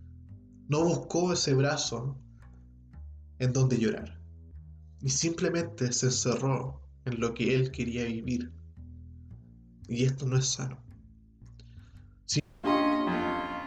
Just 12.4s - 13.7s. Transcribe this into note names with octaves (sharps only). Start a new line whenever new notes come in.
A#3 C#4 D4 F4 G4 D#5 C6
F2 C#4 F4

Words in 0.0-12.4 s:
No buscó ese brazo en donde llorar. Y simplemente se encerró en lo que él quería vivir. Y esto no es sano. Si